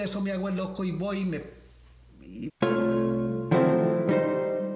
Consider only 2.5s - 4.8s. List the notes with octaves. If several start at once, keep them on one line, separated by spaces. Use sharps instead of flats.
C2 A3 F4 C#5
D#3 F3 F#3 A3 C4 E4
G3 D#4 C5